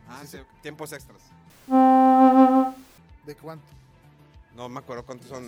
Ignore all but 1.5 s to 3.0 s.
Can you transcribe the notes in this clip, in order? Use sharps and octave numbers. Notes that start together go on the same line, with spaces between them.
C4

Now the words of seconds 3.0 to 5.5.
¿De cuánto? No me acuerdo cuántos son.